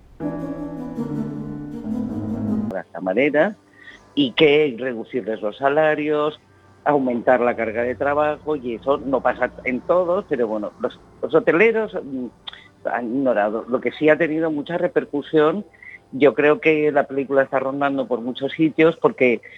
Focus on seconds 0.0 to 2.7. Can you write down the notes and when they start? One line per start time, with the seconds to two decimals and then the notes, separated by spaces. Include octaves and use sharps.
0.20 E3 D4
0.39 C#4
0.58 D4
0.77 B3
0.96 D3 A#3
1.09 D3
1.15 A3
1.34 G#3
1.71 A#3
1.84 A2
1.91 B3
1.97 A2
2.09 G#2 A#3
2.22 A2
2.28 A#3
2.35 A2
2.47 A#2 G#3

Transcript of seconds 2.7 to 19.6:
las camareras y que reducirles los salarios, aumentar la carga de trabajo y eso no pasa en todos, pero bueno, los, los hoteleros mm, han ignorado. Lo que sí ha tenido mucha repercusión, yo creo que la película está rondando por muchos sitios porque